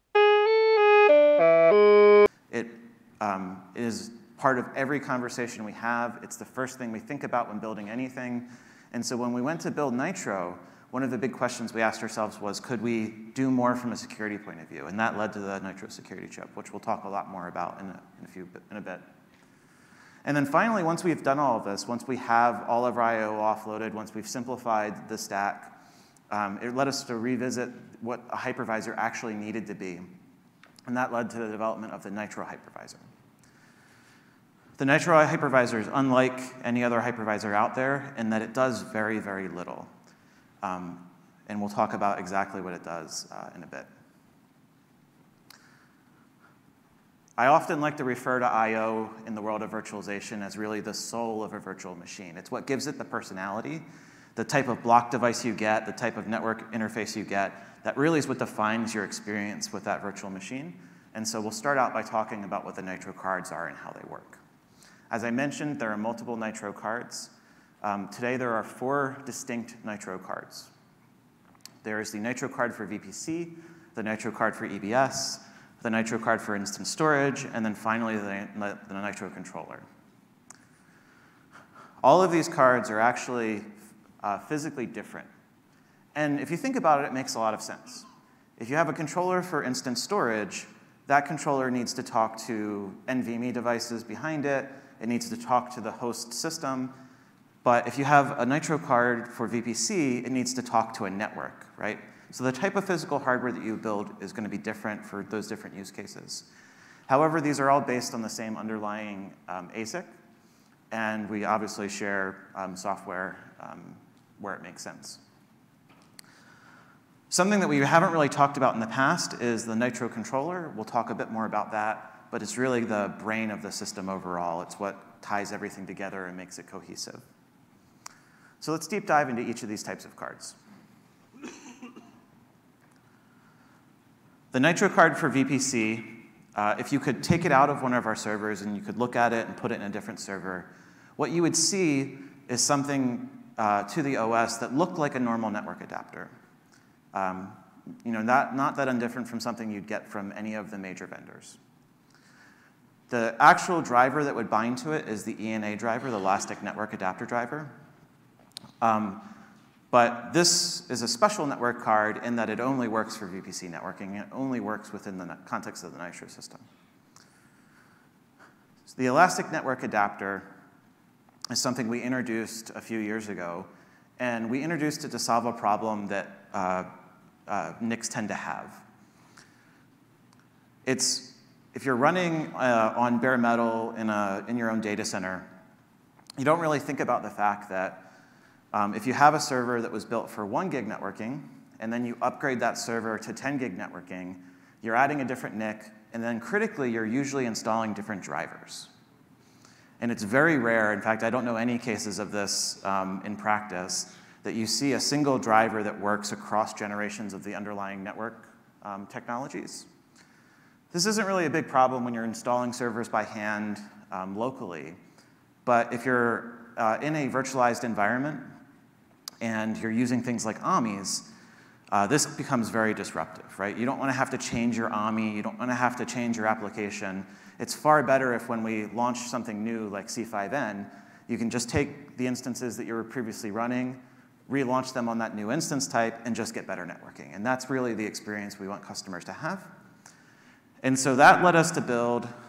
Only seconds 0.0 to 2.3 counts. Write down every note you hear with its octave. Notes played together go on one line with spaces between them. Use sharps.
G#4
A4
G#4
D4
E3
G#3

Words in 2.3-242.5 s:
It um, is part of every conversation we have. It's the first thing we think about when building anything. And so when we went to build Nitro, one of the big questions we asked ourselves was, could we do more from a security point of view? And that led to the Nitro security chip, which we'll talk a lot more about in a, in a, few, in a bit. And then finally, once we've done all of this, once we have all of our I.O. offloaded, once we've simplified the stack, um, it led us to revisit what a hypervisor actually needed to be. And that led to the development of the Nitro hypervisor. The Nitro hypervisor is unlike any other hypervisor out there in that it does very, very little. Um, and we'll talk about exactly what it does uh, in a bit. I often like to refer to I.O. in the world of virtualization as really the soul of a virtual machine. It's what gives it the personality, the type of block device you get, the type of network interface you get. that really is what defines your experience with that virtual machine. And so we'll start out by talking about what the Nitro cards are and how they work. As I mentioned, there are multiple Nitro cards. Um, today, there are four distinct Nitro cards. There is the Nitro card for VPC, the Nitro card for EBS, the Nitro card for instance storage, and then finally the, the Nitro controller. All of these cards are actually uh, physically different. And if you think about it, it makes a lot of sense. If you have a controller for instance storage, that controller needs to talk to NVMe devices behind it. It needs to talk to the host system. But if you have a Nitro card for VPC, it needs to talk to a network, right? So the type of physical hardware that you build is going to be different for those different use cases. However, these are all based on the same underlying um, ASIC, and we obviously share um, software um, where it makes sense. Something that we haven't really talked about in the past is the Nitro controller. We'll talk a bit more about that, but it's really the brain of the system overall. It's what ties everything together and makes it cohesive. So let's deep dive into each of these types of cards. The Nitro card for VPC, uh, if you could take it out of one of our servers and you could look at it and put it in a different server, what you would see is something uh, to the OS that looked like a normal network adapter. Um, you know, not, not that undifferent from something you'd get from any of the major vendors. The actual driver that would bind to it is the ENA driver, the Elastic Network Adapter driver. Um, but this is a special network card in that it only works for VPC networking. It only works within the context of the Nitro system. So the Elastic Network Adapter is something we introduced a few years ago. And we introduced it to solve a problem that uh, uh, NICs tend to have. It's, if you're running uh, on bare metal in, a, in your own data center, you don't really think about the fact that um, if you have a server that was built for one gig networking, and then you upgrade that server to 10 gig networking, you're adding a different NIC, and then critically, you're usually installing different drivers. And it's very rare, in fact, I don't know any cases of this um, in practice, that you see a single driver that works across generations of the underlying network um, technologies. This isn't really a big problem when you're installing servers by hand um, locally, but if you're uh, in a virtualized environment and you're using things like AMIs, uh, this becomes very disruptive, right? You don't want to have to change your AMI, you don't want to have to change your application. It's far better if when we launch something new like C5N, you can just take the instances that you were previously running, relaunch them on that new instance type, and just get better networking. And that's really the experience we want customers to have. And so that led us to build